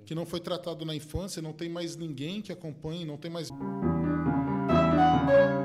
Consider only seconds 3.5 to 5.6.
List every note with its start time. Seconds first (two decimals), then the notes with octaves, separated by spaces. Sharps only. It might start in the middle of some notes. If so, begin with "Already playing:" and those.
Already playing: C#3
3.60 G3
3.82 E2
4.04 D4
4.26 C#3
4.47 G3
4.69 E2 E5
4.91 D4
4.98 F#5
5.13 C#3
5.28 C#5
5.35 G3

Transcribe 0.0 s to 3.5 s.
que não foi tratado na infância, não tem mais ninguém que acompanhe, não tem mais